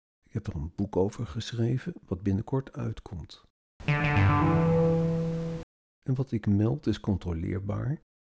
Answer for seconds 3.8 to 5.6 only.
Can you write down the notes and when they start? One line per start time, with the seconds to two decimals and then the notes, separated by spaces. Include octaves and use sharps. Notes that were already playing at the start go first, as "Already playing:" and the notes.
3.88 D3
4.04 D3
4.16 G2
4.29 D3
4.41 E3